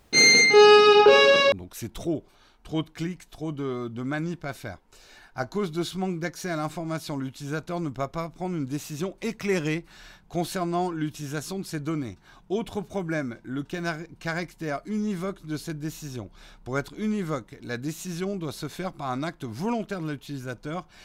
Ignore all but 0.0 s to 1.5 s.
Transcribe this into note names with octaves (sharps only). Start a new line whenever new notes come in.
C7
G#4
C#5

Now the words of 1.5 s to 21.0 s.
Donc c'est trop, trop de clics, trop de, de manip à faire. À cause de ce manque d'accès à l'information, l'utilisateur ne peut pas prendre une décision éclairée concernant l'utilisation de ces données. Autre problème, le caractère univoque de cette décision. Pour être univoque, la décision doit se faire par un acte volontaire de l'utilisateur